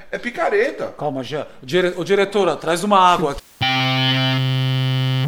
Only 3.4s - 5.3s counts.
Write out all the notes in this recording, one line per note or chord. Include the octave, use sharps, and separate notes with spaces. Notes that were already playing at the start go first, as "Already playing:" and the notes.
C3 G5